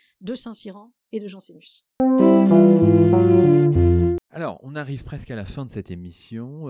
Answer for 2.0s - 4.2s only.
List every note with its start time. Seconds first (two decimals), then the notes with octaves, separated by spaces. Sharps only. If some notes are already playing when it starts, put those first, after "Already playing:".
Already playing: C4
2.19 G3 E4
2.50 E3 F4
2.81 G#2 F4
3.12 F#3
3.43 D3
3.75 F2 F4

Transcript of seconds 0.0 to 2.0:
de Saint-Cyran et de Jansénus.